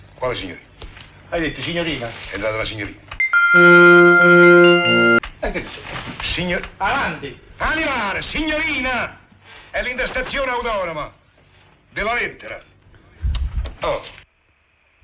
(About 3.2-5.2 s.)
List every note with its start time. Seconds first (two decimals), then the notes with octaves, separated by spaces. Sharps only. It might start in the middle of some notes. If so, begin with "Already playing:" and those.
Already playing: C7
3.33 F6
3.55 F3 F6
3.77 F6
3.99 F6
4.21 F3 F6
4.43 C7
4.64 F7
4.85 A#2 F7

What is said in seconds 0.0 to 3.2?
Quale signorina? Hai detto signorina? È entrata la signorina.